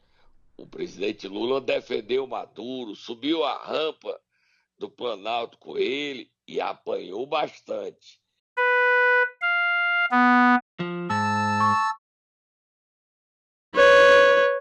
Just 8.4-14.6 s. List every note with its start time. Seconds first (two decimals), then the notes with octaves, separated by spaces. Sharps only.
8.57 B4
9.42 F5
10.12 B3
10.80 F3
11.10 G#2 A5 E6
11.60 C#6
13.75 B4 C#5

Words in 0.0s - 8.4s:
O presidente Lula defendeu Maduro, subiu a rampa do Planalto com ele e apanhou bastante.